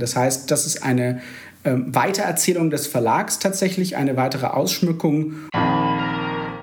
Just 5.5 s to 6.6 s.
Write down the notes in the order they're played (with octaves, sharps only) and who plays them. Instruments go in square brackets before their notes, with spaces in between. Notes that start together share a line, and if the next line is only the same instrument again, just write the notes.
[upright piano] A#1 F2 D#3 [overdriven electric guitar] B5
[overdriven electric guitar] A#4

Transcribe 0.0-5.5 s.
Das heißt, das ist eine ähm, Weitererzählung des Verlags tatsächlich, eine weitere Ausschmückung,